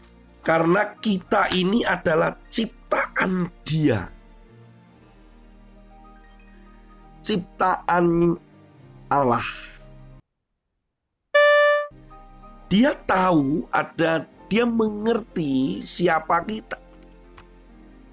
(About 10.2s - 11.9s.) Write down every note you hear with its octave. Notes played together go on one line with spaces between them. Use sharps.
D5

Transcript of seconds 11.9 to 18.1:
Dia tahu ada dia mengerti siapa kita.